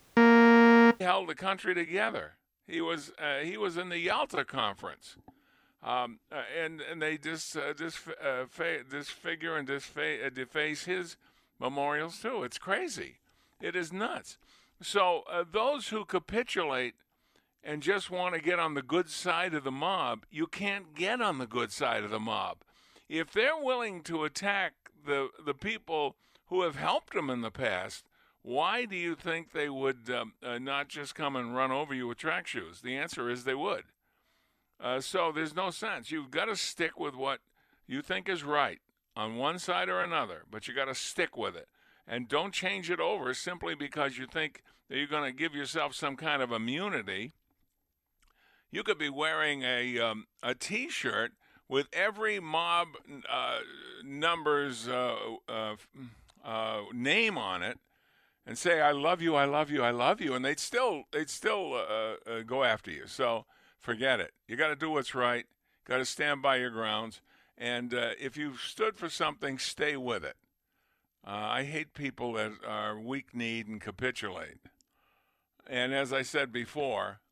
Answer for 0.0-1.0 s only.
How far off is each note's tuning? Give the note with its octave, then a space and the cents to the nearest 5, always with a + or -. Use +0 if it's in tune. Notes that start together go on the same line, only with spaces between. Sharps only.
A#3 +0